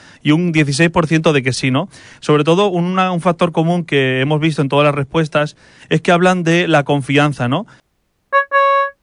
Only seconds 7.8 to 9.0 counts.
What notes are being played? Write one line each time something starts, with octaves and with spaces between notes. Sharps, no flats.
C#5
C#5